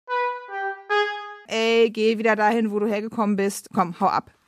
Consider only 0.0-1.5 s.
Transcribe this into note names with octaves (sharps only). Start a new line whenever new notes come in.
B4
G4
G#4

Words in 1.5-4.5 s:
ey, geh wieder dahin, wo du hergekommen bist. Komm, hau ab.